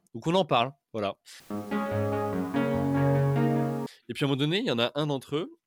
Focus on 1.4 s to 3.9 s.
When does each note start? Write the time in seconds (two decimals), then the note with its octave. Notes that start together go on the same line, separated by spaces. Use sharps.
1.50 G#2
1.71 G#3 C#4
1.91 G#2
2.12 G#3 C#4
2.32 F#2
2.54 C#3 A#3 C#4
2.74 F#2
2.94 C#3 A#3 C#4
3.15 C#3
3.36 A#3 D#4
3.56 C#3